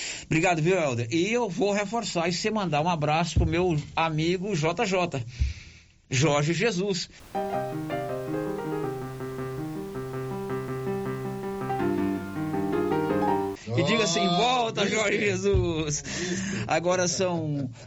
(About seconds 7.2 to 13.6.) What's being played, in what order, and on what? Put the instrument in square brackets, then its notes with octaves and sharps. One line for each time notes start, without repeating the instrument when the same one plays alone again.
[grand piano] G3 D#5 G5
F5
C3 D#5 G5
D#3
C3 D5 F5
C3 C5 D#5
D#3
G#4 C5
G3
G4 A#4
D#3
G#4
C3 G4
C3
C3
C3
D#3
G3
C3
C3
G3
C3
C3
G3
C3
G3
G3
C3
G4
G2 F4
G2
G2
D#3
G2 G4
G2 F4 G#4
D#3 G4 A#4
G2 G#4 C5
G#5
G3 G5 A#5